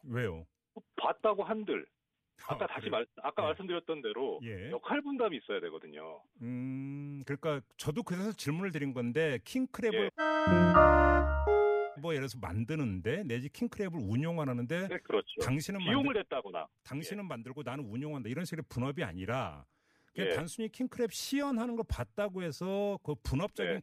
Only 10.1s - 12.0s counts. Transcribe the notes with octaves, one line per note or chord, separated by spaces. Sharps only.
D#4 E5 G6
F#2 F3
C#2 D4 F4 D#5 A#5 D6 D#6 F6
G#4 F5